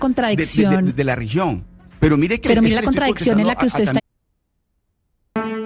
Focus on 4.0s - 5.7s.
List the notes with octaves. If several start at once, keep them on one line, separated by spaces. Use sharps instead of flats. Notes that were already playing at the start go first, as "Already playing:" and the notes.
A3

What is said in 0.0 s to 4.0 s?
de- contradicción. de- de la región. Pero mire que Pero es mire la contradicción en la que usted a- a está